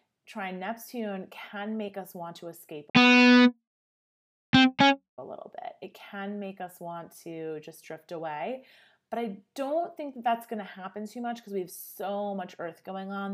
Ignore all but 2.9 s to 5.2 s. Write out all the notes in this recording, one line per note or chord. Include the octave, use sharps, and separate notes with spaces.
B3
C4
C#4